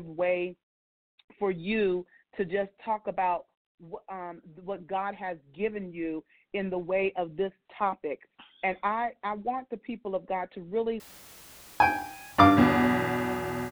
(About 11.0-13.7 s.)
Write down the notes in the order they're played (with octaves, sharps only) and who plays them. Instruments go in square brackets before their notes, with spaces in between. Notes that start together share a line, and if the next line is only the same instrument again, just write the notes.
[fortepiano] G5 G#5
G2 F5 D6
[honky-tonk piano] B1 E2 B2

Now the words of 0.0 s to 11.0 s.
way for you to just talk about um, what God has given you in the way of this topic. And I, I want the people of God to really